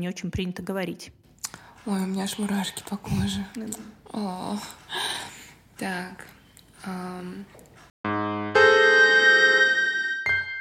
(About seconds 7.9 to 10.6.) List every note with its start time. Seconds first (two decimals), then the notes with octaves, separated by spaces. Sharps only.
8.05 G#2
8.55 G#4 A4 C5 G6 A#6
10.26 G6 C7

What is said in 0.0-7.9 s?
не очень принято говорить. Ой, у меня аж мурашки по коже. О. Так. Um,